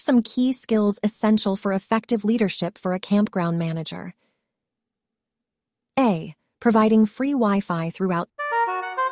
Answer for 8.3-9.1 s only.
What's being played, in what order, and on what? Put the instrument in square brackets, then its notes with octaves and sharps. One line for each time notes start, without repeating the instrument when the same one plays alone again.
[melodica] D5
A#4
F#4
F#5
C5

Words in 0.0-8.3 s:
some key skills essential for effective leadership for a campground manager? A. Providing free Wi Fi throughout